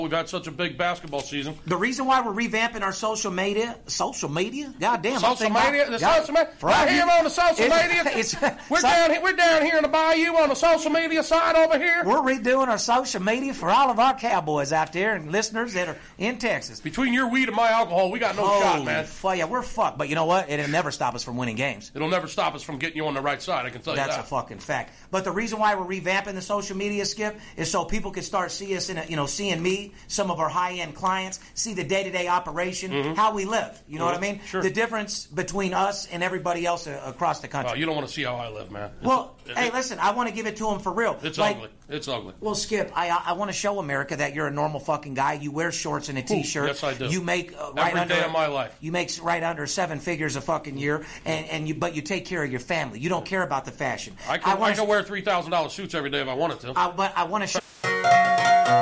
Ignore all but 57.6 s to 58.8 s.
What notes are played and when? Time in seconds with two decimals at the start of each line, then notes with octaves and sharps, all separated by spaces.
57.84 F#3 A#4
58.04 F5
58.11 F#3
58.25 F5
58.38 F#3
58.45 F5
58.65 B2 F5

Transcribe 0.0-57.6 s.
We've had such a big basketball season. The reason why we're revamping our social media, social media, god damn, Social media, the social media. Right here on the social media. we're down here. We're down here in the bayou on the social media side over here. We're redoing our social media for all of our cowboys out there and listeners that are in Texas. Between your weed and my alcohol, we got no shot, man. fu- yeah, we're fucked. But you know what? It'll never stop us from winning games. It'll never stop us from getting you on the right side. I can tell you. That's a fucking fact. But the reason why we're revamping the social media skip is so people can start see us in a, you know, seeing me, some of our high end clients, see the day to day operation, how we live. You know what I mean? Mm-hmm. Sure. The difference between us and everybody else across the country. Oh, you don't want to see how I live, man. It's- well, it- hey, listen, I want to give it to them for real. It's Like, ugly. It's ugly. Well, Skip, I I want to show America that you're a normal fucking guy. You wear shorts and a t-shirt. yes, I do. You make uh, right Every under day of my life. You make right under seven figures a fucking year, and and you but you take care of your family. You don't care about the fashion. I can, I wanna- can wear three thousand dollars suits every day if I wanted to. I, but I want to show.